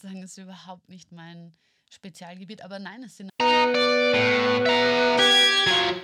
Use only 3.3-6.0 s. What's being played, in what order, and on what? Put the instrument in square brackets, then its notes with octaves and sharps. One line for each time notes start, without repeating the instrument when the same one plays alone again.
[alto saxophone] B3 [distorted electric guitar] D#5 A#5
[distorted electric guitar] D5
A2
E5 A#5
[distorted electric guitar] G4 [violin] G#6
[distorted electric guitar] F#3 F4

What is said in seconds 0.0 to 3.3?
sagen, es ist überhaupt nicht mein Spezialgebiet, aber nein, es sind